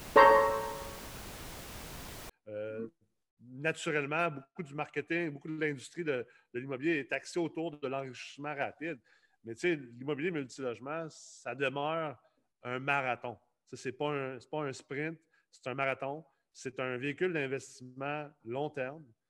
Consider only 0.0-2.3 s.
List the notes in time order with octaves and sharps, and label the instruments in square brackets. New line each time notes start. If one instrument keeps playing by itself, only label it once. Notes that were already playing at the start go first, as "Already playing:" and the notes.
[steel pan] A4 C5 C#5 A#5